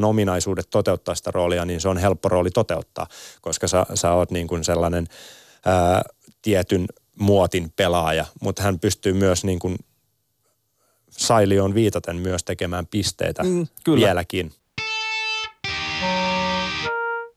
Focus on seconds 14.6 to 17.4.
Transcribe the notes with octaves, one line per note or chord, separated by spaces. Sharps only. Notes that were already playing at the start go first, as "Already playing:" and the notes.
A4
D#4 G4
F#3
A#4